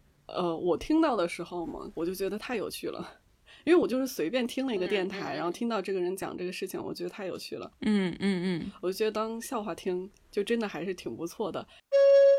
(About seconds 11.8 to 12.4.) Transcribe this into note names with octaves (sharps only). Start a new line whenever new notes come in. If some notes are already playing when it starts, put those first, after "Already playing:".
C#5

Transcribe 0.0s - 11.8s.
呃，我听到的时候嘛，我就觉得太有趣了。因为我就是随便听了一个电台，然后听到这个人讲这个事情，我觉得太有趣了。嗯嗯嗯，我觉得当笑话听，就真的还是挺不错的。